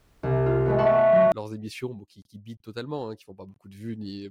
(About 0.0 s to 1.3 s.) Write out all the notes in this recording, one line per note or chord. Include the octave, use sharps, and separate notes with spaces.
C2
F4
G#3 A3 B3
E5 F#5 A5 C6 C#6
F#3 A#6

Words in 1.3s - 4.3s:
leurs émissions bon, qui, qui bitent totalement, hein, qui font pas beaucoup de vues, ni,